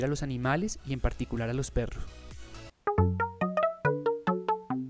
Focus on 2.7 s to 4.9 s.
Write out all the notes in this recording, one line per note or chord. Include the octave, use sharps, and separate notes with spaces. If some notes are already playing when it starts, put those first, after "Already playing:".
G#4
F#2 A4
A#4
F#3 D#5
D#5
E5
D3 B4
A#4
F#3 A4
A4
C3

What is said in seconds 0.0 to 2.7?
a los animales y en particular a los perros.